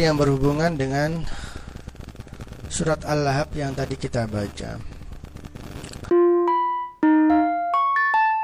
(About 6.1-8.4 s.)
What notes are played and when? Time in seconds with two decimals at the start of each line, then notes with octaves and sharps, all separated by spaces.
6.11 F4
6.48 B5
7.03 D#4
7.30 F5
7.74 C#6
7.96 A6
8.14 A5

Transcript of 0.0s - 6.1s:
yang berhubungan dengan surat Al-Lahab yang tadi kita baca.